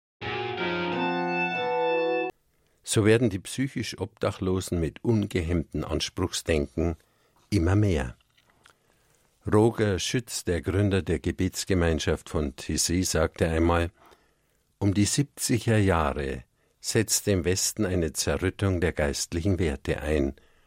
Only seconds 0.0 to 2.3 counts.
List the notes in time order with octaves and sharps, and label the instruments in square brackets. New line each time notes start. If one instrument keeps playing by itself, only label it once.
[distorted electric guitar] A#2 [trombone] F#4 [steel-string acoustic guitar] G#4
[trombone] F3 [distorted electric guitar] C#4 A#4 [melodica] D#4
[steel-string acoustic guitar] C4 [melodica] F#5 [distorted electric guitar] A5
[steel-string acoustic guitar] E3 E4
[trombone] F#4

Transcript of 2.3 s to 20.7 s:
So werden die psychisch Obdachlosen mit ungehemmtem Anspruchsdenken immer mehr. Roger Schütz, der Gründer der Gebetsgemeinschaft von Tissé, sagte einmal, um die 70er Jahre setzte im Westen eine Zerrüttung der geistlichen Werte ein